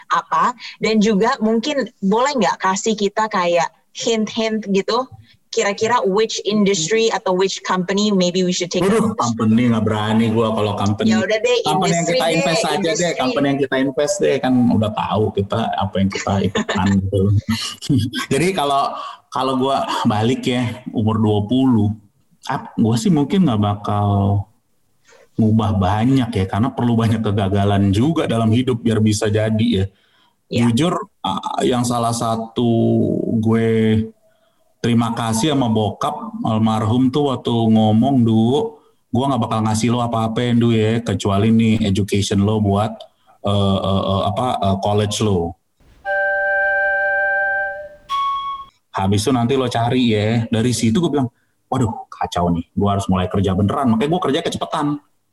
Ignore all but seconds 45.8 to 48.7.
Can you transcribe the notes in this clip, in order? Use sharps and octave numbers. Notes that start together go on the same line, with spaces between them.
D5 G5
C#6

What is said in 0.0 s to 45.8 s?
apa dan juga mungkin boleh nggak kasih kita kayak hint-hint gitu kira-kira which industry atau which company maybe we should take Aduh, company nggak berani gue kalau company ya udah deh company yang kita invest deh, aja industry. deh company yang kita invest deh kan udah tahu kita apa yang kita ikutan gitu jadi kalau kalau gue balik ya umur 20 gue sih mungkin nggak bakal ngubah banyak ya karena perlu banyak kegagalan juga dalam hidup biar bisa jadi ya. Yeah. Jujur yang salah satu gue terima kasih sama bokap almarhum tuh waktu ngomong dulu gue nggak bakal ngasih lo apa-apa dulu ya kecuali nih education lo buat uh, uh, uh, apa uh, college lo.